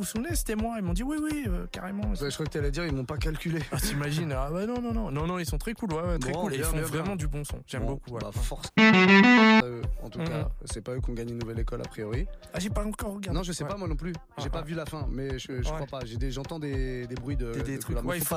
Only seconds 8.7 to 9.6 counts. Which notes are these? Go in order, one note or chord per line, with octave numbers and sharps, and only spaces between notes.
A3
F#3
G3
B3
A3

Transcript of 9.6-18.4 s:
à eux. En tout Mhm. cas, c'est pas eux qui ont gagné une nouvelle école a priori. Ah j'ai pas encore regardé. Non, je sais Ouais. pas moi non plus. J'ai Ah, pas ah. vu la fin, mais je, je Ouais. crois pas. J'ai des, j'entends des, des bruits de. Des, des de trucs. Ouais, il faut